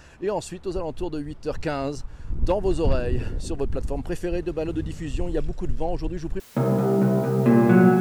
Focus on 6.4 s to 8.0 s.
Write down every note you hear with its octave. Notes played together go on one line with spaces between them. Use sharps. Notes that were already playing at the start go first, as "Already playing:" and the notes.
C2
C2
C2
C2
A#2
F#3